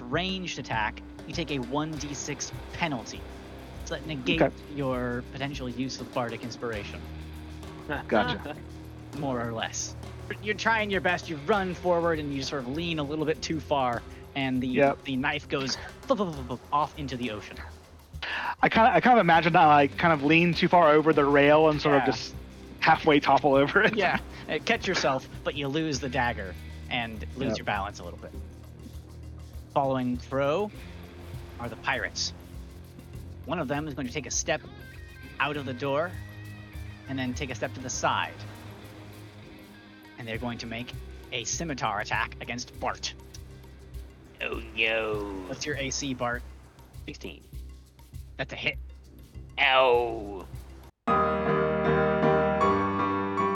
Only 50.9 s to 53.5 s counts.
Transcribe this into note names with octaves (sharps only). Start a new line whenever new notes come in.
D#2 D#3 G3 D#6
D#2 D#3 G3
D#2 D#3 G3
D#2 D#3 G3
G2 G3 C#6
G2 G3
G3 C#6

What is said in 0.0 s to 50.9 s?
ranged attack, you take a 1d6 penalty. So that negates Okay. your potential use of Bardic Inspiration, Gotcha. more or less. You're trying your best, you run forward and you sort of lean a little bit too far, and the, Yep. the knife goes off into the ocean. I kind of, I kind of imagine that I kind of lean too far over the rail and sort Yeah. of just halfway topple over it. Yeah, uh, catch yourself, but you lose the dagger and lose Yep. your balance a little bit. Following throw are the pirates. One of them is going to take a step out of the door and then take a step to the side. And they're going to make a scimitar attack against Bart. Oh no. What's your AC, Bart? 16. That's a hit. Ow.